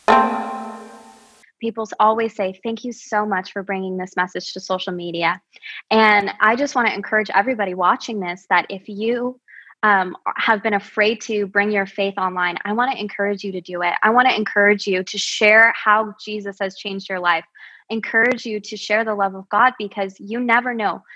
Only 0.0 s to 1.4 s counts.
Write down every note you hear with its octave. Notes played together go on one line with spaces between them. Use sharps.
A3 A#3 C4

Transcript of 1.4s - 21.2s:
People always say thank you so much for bringing this message to social media. And i just want to encourage everybody watching this that if you um, have been afraid to bring your faith online i want to encourage you to do it. I want to encourage you to share how jesus has changed your life. Encourage you to share the love of god because you never know.